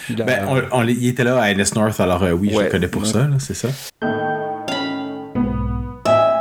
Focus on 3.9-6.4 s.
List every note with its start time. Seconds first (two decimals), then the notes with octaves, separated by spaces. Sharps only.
4.02 A2 D#3 A3 G6
4.68 C#4 F5 B5
5.35 B1 G#2 B3
6.05 A1 D#5 E5 G#5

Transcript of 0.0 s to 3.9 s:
Il, ben, il était là à LS North, alors euh, oui, je connais pour ça, c'est ça.